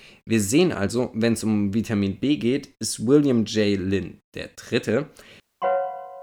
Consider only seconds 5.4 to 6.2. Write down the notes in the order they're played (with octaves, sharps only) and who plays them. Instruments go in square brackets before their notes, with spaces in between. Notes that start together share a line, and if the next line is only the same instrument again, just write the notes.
[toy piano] B4 C#5 F5 F#5 B5 C6